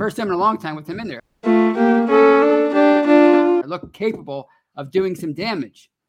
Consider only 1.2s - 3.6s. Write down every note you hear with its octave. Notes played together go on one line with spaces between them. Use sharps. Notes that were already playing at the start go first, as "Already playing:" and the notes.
A3 F4
A#3 G4
C#4 A4
D4
D4 G4
D4 F4